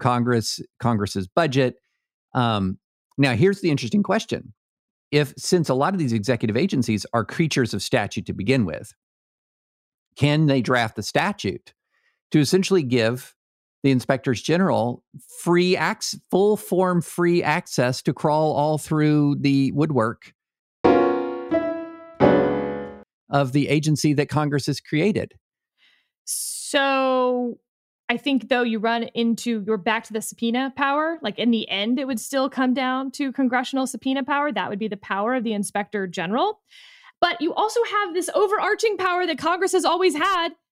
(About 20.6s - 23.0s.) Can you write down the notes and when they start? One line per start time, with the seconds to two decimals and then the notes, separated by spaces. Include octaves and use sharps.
20.84 B3 C#4 F4 F#4 A#4
21.51 E4 E5
22.20 C#2 F#3 B3 D4 B4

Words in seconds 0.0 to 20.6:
Congress, Congress's budget. Um, now, here's the interesting question: If since a lot of these executive agencies are creatures of statute to begin with, can they draft the statute to essentially give the inspectors general free ac- full form free access to crawl all through the woodwork